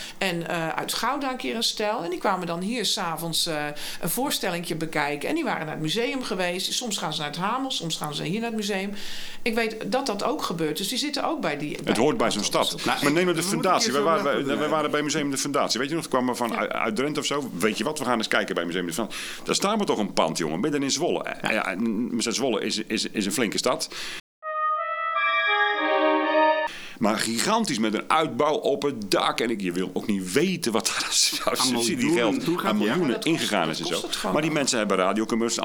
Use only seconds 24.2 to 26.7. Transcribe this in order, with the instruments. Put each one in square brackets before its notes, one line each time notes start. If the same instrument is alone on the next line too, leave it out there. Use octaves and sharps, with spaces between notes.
[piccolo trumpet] D#5
E5
[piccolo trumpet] D6 [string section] G#6 A#6
[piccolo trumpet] G#4
[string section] D#4 G4 [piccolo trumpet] C#5
[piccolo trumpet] D5 [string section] D#5 A#5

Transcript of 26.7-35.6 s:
Maar gigantisch met een uitbouw op het dak. En ik, je wil ook niet weten wat daar aan subsidiegeld aan miljoenen kost- ingegaan is en zo. Maar die mensen hebben radiocommercials.